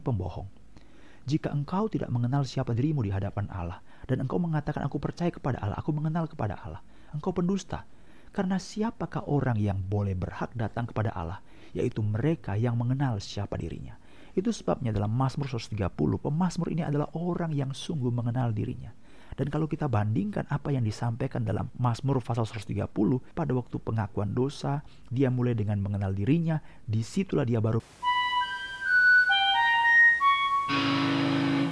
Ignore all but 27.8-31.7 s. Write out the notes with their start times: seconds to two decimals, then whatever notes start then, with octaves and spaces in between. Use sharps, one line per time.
28.03 B5
28.41 G6
28.85 F#6
29.29 G5
29.54 A#5
29.83 A#6
30.20 C#6
30.70 C#3 E3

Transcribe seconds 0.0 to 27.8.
pembohong. Jika engkau tidak mengenal siapa dirimu di hadapan Allah, dan engkau mengatakan, aku percaya kepada Allah, aku mengenal kepada Allah, engkau pendusta. Karena siapakah orang yang boleh berhak datang kepada Allah, yaitu mereka yang mengenal siapa dirinya. Itu sebabnya dalam Mazmur 130, pemazmur ini adalah orang yang sungguh mengenal dirinya. Dan kalau kita bandingkan apa yang disampaikan dalam Mazmur pasal 130 pada waktu pengakuan dosa, dia mulai dengan mengenal dirinya, di situlah dia baru